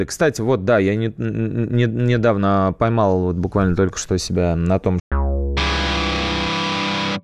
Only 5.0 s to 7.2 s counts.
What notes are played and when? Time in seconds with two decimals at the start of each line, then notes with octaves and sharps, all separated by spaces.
5.12 C#2
5.57 G2 E3